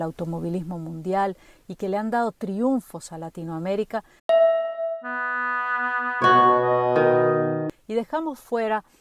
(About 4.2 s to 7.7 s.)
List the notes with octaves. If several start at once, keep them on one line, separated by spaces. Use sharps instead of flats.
E5
B3
B2 F#4 C#5
D#5
D#3